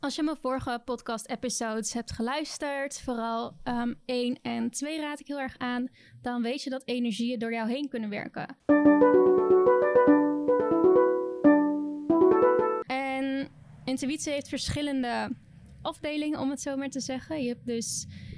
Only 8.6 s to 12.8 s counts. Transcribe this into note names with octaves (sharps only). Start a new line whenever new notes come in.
D4 D5
D4 D5
B4
F#4
F#4
A4
F#4
B4
D5
B4
D4 D5
B4
A4
E4
F#4
B4
D4 D5
E4
F#4
A4
B4
A4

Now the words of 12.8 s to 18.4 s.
En Intuïtie heeft verschillende afdelingen, om het zo maar te zeggen. Je hebt dus